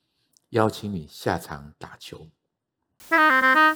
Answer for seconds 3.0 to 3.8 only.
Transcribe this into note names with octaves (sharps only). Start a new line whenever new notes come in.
E4
D#4
C4
C4
D#4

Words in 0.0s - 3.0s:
邀请你下场打球，